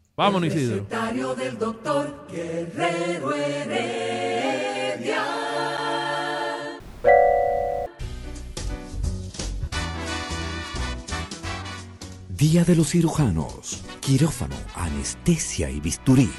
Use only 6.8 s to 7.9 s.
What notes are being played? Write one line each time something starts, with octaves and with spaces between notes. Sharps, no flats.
B4 C#5 D5 F5 F#5 B6